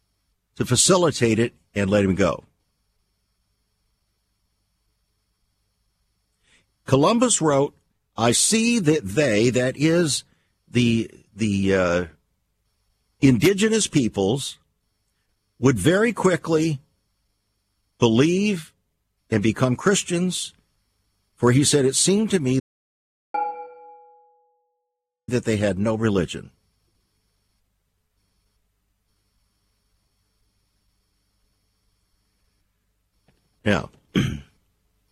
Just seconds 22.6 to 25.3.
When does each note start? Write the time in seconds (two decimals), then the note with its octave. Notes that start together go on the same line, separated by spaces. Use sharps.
23.34 B4 G#5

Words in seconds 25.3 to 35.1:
that they had no religion. Now,